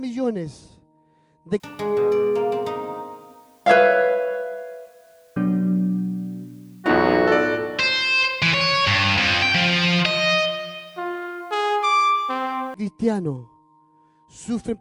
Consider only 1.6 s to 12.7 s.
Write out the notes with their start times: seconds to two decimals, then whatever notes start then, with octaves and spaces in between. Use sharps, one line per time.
1.63 D4
1.79 G#3
1.97 B2
2.12 D5
2.35 A#3
2.52 C4
2.66 D#4
3.66 B4 C#5 E5 F5
5.36 B2 F#3 B3 D4 F#4
6.86 B1 E2 A2 B3 D#4 F4 F#4
7.27 A4 D5
7.79 C5
8.42 E3
8.54 C#5
8.87 G2
9.18 F2
9.42 G5
9.55 F3
10.06 D#5
10.98 F4
11.51 G#4
11.83 D6
12.29 C4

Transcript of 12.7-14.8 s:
cristianos sufren